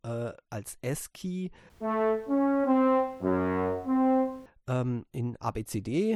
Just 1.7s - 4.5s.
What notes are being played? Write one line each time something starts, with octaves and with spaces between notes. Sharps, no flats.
A3
C#4
C4
F#2
C4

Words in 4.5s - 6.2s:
ähm, in ABCD,